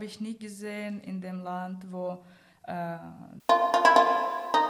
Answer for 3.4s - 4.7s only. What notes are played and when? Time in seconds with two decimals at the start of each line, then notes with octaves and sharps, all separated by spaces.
3.49 F4
3.74 F4
3.85 E4
3.96 F4
4.54 D#4